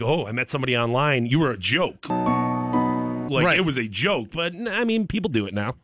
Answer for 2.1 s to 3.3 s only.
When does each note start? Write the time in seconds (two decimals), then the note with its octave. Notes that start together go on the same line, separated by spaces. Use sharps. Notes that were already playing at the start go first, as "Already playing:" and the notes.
Already playing: B2 F#3 B3 D#4 A5
2.26 B2 C#6
2.73 F#3 B3 D#4 B5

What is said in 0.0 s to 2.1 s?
oh, I met somebody online," you were a joke.